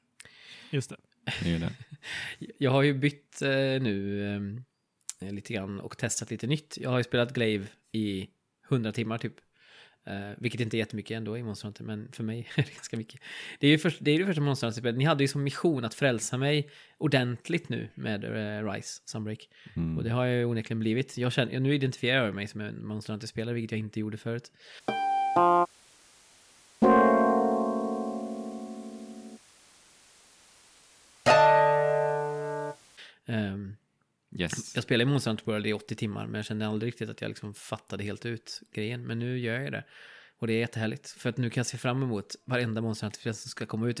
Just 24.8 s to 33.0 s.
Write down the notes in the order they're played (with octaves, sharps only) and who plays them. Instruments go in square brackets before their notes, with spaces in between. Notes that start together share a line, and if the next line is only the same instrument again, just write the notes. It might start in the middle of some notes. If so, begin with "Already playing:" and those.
[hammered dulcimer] G5
F3
[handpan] A3 A#3 C#4 F#4 C5
[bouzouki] D3 D#5 F5 A5